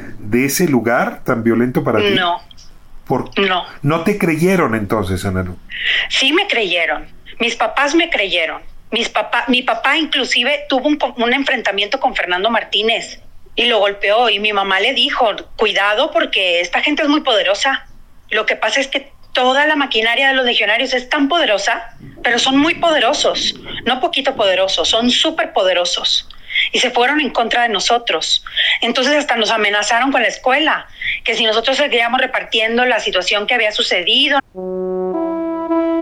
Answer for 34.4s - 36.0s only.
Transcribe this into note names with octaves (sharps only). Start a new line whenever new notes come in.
F#3
E4
E4